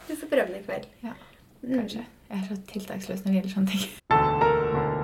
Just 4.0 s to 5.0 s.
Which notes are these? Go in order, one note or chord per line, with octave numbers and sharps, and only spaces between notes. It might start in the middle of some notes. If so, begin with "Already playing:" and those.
E1 D2 D3 A4 A5
A#4 A#5
E1 D2 D3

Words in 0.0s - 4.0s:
Du får prøve den i kveld. Ja, Mm. kanskje. Jeg er så tiltaksløs når det gjelder sånne ting.